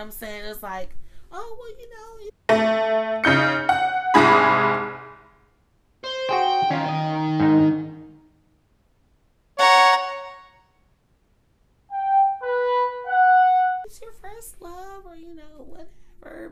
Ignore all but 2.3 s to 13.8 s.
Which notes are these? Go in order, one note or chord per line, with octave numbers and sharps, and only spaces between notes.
A3
C#3 D#4 G6 C#7
F#5
C2 G#2 G#4 B5
C5
F#4 G#4 C5 G5
D#3 C#4 F4
D#5
G#2 D#4
C#5 F#5 A#5
G5
B4
F#5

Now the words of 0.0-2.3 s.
I'm saying? It's like, oh well, you know,